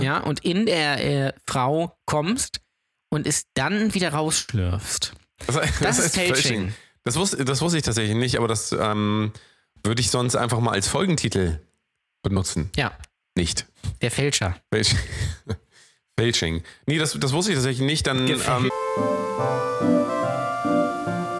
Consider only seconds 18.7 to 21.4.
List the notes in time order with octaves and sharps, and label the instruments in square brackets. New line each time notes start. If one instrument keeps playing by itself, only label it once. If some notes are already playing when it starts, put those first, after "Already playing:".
Already playing: [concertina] A4 C5
[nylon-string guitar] G3 C4
[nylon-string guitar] C3 [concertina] B4 D5
[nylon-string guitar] F3 B3 D4 [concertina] E5
[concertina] D5
C5 E5
[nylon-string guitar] C3 [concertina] D5 F5
[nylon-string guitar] F3 B3 D4
[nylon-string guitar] F3 [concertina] D5 F5